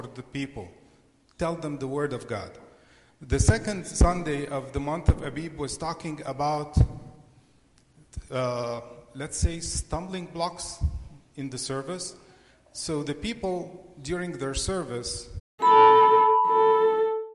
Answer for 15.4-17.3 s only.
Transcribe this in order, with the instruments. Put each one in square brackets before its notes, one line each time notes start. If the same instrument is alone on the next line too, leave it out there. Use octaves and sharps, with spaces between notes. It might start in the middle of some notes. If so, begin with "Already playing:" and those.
[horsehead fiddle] A4 [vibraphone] A5 B5
[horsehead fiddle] A4